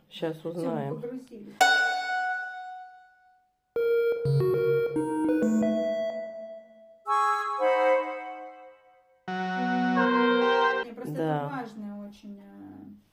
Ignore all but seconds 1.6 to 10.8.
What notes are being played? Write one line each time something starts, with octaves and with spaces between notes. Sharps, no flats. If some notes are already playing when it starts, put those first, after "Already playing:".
F#5
A#4
C#3
F#4
A#4
D#4
B4
A3
E5
G#4 G#5 C#6 E6
D#4 C5 F#5 B5
F#3
B3
A#4 C5
G4